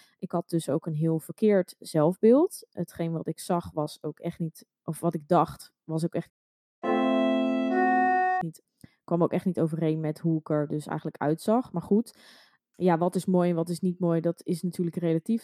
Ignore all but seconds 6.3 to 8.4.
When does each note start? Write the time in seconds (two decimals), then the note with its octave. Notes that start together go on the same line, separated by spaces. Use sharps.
6.84 A3 C4 F4 E5
7.70 F#4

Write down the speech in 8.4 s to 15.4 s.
niet, kwam ook echt niet overeen met hoe ik er dus eigenlijk uitzag. Maar goed, ja, wat is mooi en wat is niet mooi, dat is natuurlijk relatief.